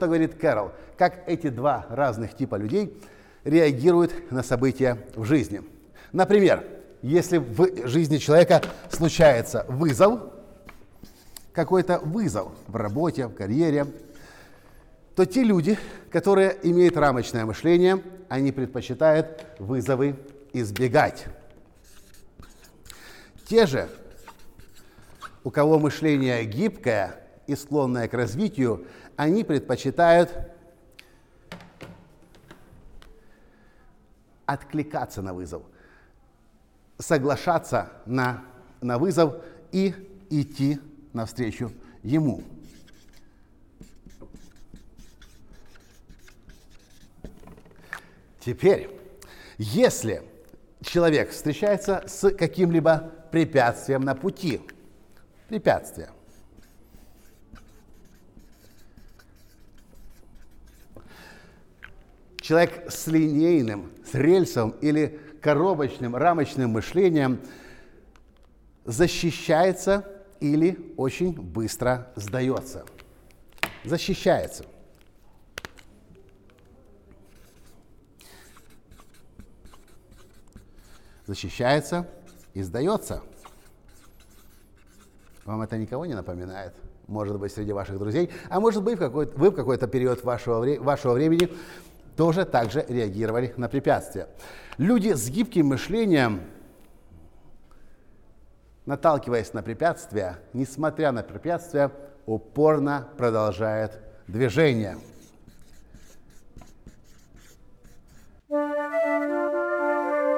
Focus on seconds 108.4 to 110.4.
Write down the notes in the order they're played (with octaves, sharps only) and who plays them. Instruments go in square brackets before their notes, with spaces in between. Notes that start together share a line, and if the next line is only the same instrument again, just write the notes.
[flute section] D4 D5
D4
E5
D4
E5
F4 D5
F4
D4
C5